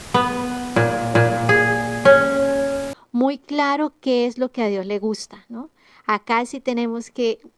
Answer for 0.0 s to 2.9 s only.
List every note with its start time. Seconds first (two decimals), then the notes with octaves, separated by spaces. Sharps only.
0.14 B3
0.76 A#2
1.15 A#2
1.49 G#4
2.05 C#4